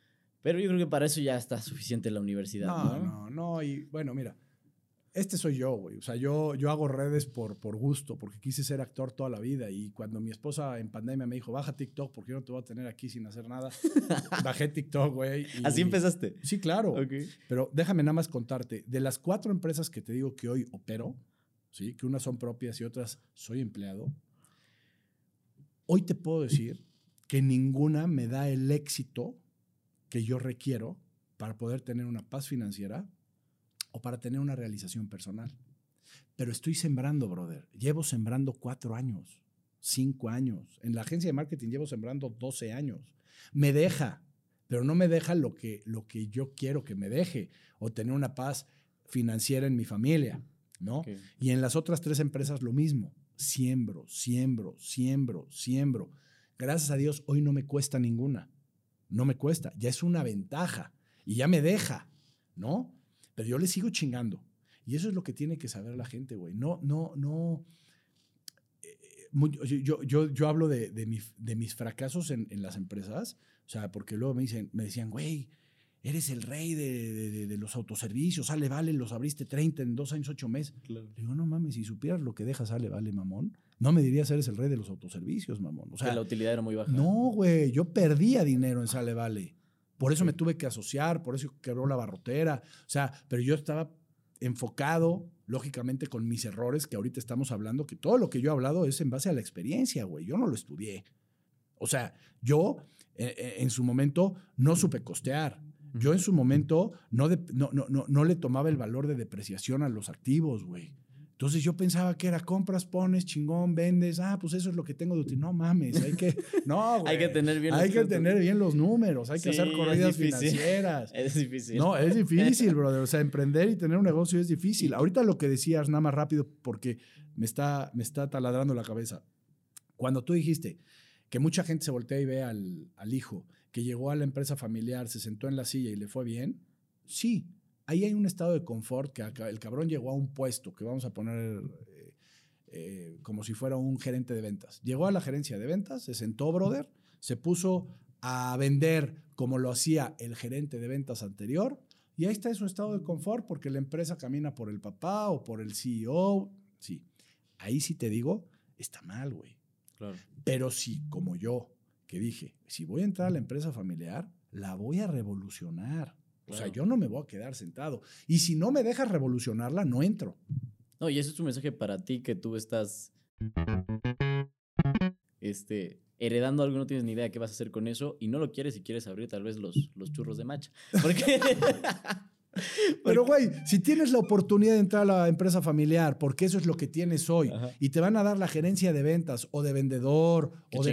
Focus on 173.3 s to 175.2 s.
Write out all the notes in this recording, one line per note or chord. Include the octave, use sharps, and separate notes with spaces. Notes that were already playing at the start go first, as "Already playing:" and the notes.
A2
E2
A2
F#2
A2
B2
C#3
E3
C#3
A3
F#3